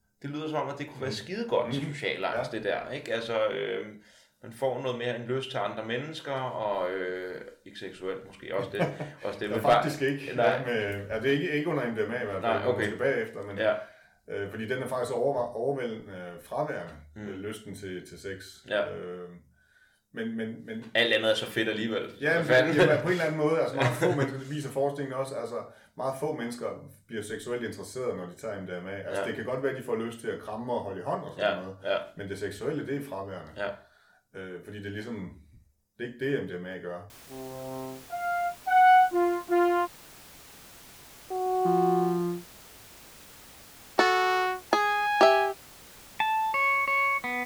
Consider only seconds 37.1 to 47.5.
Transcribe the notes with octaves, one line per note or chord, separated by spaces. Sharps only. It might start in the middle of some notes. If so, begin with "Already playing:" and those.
C3
F5
F#5
F4
F4
F#4
F3
F#4 A4
G#4 G#5
G4 E5
A5
C#5
C#5
B3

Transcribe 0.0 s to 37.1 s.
Det lyder som om, at det kunne være mm. skide godt mm. social angst, ja. det der. Ikke? Altså, øh, man får noget mere en lyst til andre mennesker, og øh, ikke seksuelt måske også det. Også det ja, faktisk bare, ikke. Nej. Med, ja, det er ikke, ikke under MDMA i hvert fald, Nej, okay. måske bagefter, men, ja. øh, fordi den er faktisk over, overvældende øh, fraværende, mm. lysten til, til sex. Ja. Øh, men, men, men, Alt andet er så fedt alligevel. Ja, men, ja, på en eller anden måde. Altså meget få mennesker, det viser forskningen også, altså meget få mennesker bliver seksuelt interesserede, når de tager MDMA. Altså ja. det kan godt være, at de får lyst til at kramme og holde i hånd og sådan ja. noget. Ja. Men det seksuelle, det er fraværende. Ja. Øh, fordi det er ligesom, det er ikke det, MDMA gør.